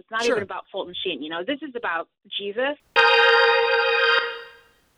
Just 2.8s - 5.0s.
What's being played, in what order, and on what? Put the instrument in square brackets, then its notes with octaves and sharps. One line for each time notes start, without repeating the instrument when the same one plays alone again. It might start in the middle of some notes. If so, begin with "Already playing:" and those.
[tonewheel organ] A#4 C5 G#5 A#5 D#6 G6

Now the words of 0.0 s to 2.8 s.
It's not Sure. even about Fulton Sheen. You know, this is about Jesus.